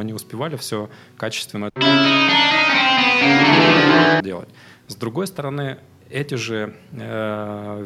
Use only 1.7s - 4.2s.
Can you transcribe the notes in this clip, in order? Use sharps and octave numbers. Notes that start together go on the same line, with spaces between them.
C3
C#3 E4
D#4
D4
D#4
C#4
C4
B3
C#3 A#3
D3
A3
E3 G#3
A3
D#3 F3
D3
D#3 E3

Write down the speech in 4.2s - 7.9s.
делать. С другой стороны, эти же э,